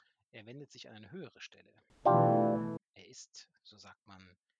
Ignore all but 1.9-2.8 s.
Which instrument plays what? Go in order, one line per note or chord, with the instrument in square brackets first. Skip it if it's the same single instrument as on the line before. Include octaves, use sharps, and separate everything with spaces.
[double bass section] B2 E3 A3 [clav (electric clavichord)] D4 F4 G4